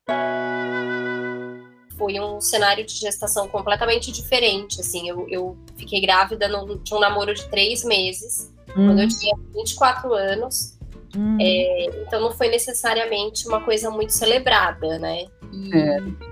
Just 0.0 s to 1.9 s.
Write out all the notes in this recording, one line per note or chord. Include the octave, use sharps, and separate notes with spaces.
B2 B4 C#5 E5 G#5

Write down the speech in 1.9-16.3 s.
foi um cenário de gestação completamente diferente, assim. Eu, eu fiquei grávida no, de um namoro de três meses, hum. quando eu tinha 24 anos. Hum. É, então não foi necessariamente uma coisa muito celebrada, né? E é.